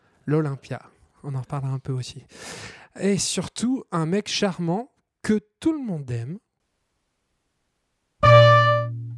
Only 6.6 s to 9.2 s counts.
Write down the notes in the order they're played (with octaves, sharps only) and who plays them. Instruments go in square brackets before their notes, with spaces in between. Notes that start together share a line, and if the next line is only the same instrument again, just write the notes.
[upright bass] A#2 C#4 [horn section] D5